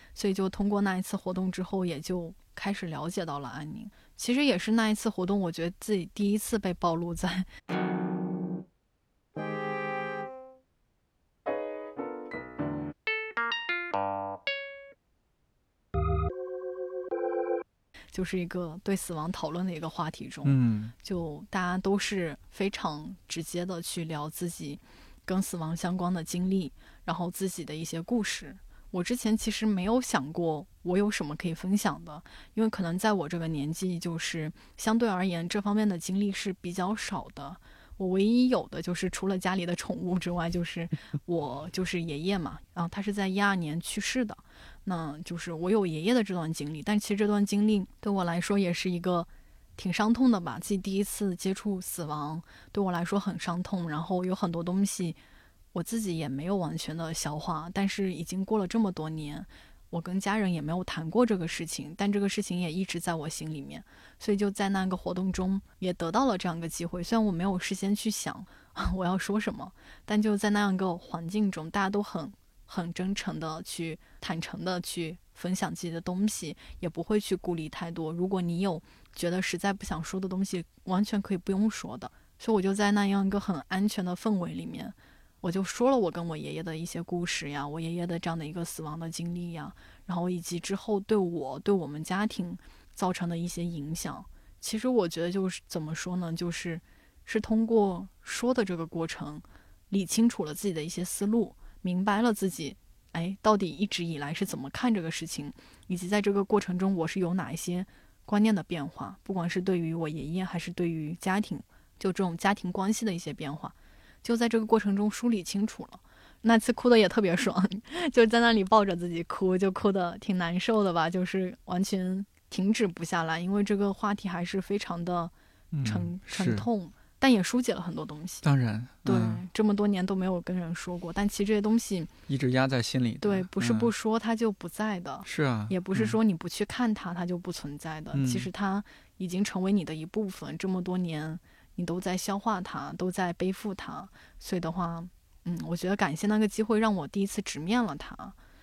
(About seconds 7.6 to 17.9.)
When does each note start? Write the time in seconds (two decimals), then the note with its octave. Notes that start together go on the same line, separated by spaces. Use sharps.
7.69 F2 D#3 F#3
9.37 D#3 G#3 C4 G4 G#4 G5
11.46 D#4 G#4 B4 C#5 D#5 F5
11.96 B3 D4 F4 A4 A#4
12.31 B1 B6
12.59 E2 A2 D3 F#3 D4
13.07 A4
13.37 A#3
13.52 A#5
13.69 F4
13.94 G2
14.47 C#5
15.94 D2 G2 D#3 G4 F5 D#6
16.30 F#4 C5
17.11 F4 A4 B4 C5 G5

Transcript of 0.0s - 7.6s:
所以就通过那一次活动之后，也就开始了解到了安宁。其实也是那一次活动，我觉得自己第一次被暴露在